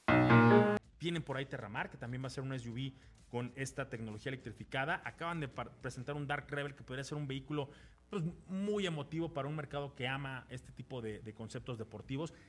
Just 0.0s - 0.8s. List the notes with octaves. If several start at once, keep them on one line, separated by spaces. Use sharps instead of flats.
B1
A#2
G#3